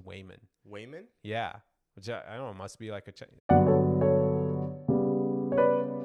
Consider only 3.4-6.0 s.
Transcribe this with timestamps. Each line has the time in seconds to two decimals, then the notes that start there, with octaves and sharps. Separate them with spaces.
3.49 G2 D3 F#3 B3 D5 F#5
3.67 A4 C#5
4.01 A4 C#5
4.88 C#3 G3 B3
5.52 C#5
5.58 B4 D5